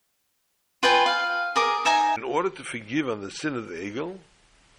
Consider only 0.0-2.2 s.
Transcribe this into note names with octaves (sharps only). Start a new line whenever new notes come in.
F4 B4 G5 G#5
F5
G#4 A#4 D6
D#4 E5 G#5 A#5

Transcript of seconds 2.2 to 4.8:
in order to forgive on the sin of the egel,